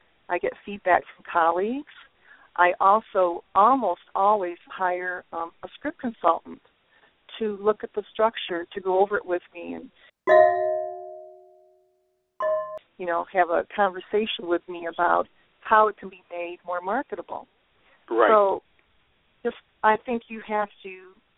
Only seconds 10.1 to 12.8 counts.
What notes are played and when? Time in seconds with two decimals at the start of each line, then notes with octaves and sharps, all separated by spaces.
10.27 F#4 D#5 F5
12.40 D#5 C6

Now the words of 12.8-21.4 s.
you know, have a conversation with me about how it can be made more marketable. Right. So, just I think you have to